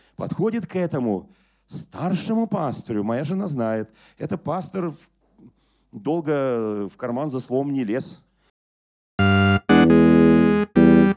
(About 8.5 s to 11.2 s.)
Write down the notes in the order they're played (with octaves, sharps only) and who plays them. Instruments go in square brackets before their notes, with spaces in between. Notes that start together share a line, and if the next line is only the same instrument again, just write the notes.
[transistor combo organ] G2 F5
[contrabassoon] E2 [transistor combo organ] G#3 D4 F#5
[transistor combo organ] G#3
[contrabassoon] E2 [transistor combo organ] G3